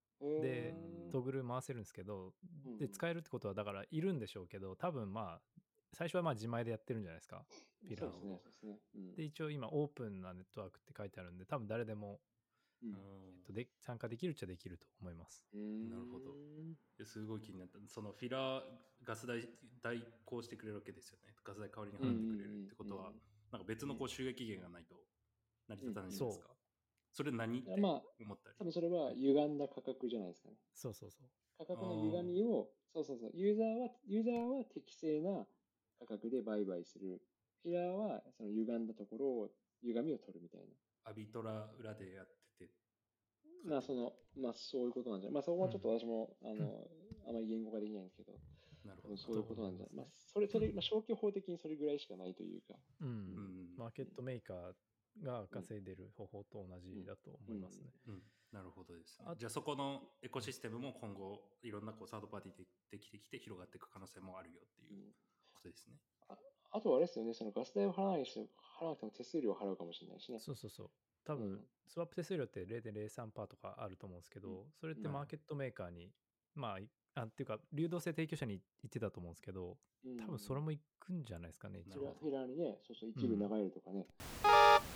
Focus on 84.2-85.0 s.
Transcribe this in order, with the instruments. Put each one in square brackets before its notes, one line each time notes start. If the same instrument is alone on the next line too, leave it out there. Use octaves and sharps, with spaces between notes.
[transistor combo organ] G#4
A#4
D5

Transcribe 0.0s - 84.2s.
でトグル回せるんですけど、うん。で、使えるってことは、だからいるんでしょうけど、多分まあ、最初はまあ自前でやってるんじゃないですか。ピラーを。で、一応今、オープンなネットワークって書いてあるんで、多分誰でも、うんうんえっと、で参加できるっちゃできると思います。なるほどですごい気になった。そのフィラーガス代代行してくれるわけですよね。ガス代代わりに払ってくれるってことは、うんうんなんか別のこう収益源がないと成り立たないじゃないですか。うんそれ何ってまあ思ったり？多分それは歪んだ価格じゃないですかね。そうそうそう。価格の歪みを、そうそうそう、ユーザーは、ユーザーは適正な価格で売買する。フィラーはその歪んだところを、歪みを取るみたいな。アビトラ裏でやってて。まあ、その、まあ、そういうことなんじゃない。まあ、そこはちょっと私も、あの、あまり言語化できないんですけど、なるほど。そういうことなんじゃない。まあ、それ、それ、まあ、消去法的にそれぐらいしかないというか、うん。うん。マーケットメーカーが稼いでる方法と同じだと思いますね。うん、なるほどです、ね。あ。じゃあそこのエコシステムも今後いろんなこうサードパーティーでできてきて広がっていく可能性もあるよっていううん。ことですね。ああとはあれですよね、そのガス代を払わない人、払わなくても手数料を払うかもしれないしね。そうそうそう。多分、うんスワップ手数料って0.03%とかあると思うんですけど、うんそれってうんマーケットメーカーに、まあ、いあっていうか、流動性提供者に言ってたと思うんですけど、うん多分それもいくんじゃないですかね、一応フィラーにね、そうそう、一部流れるとかね。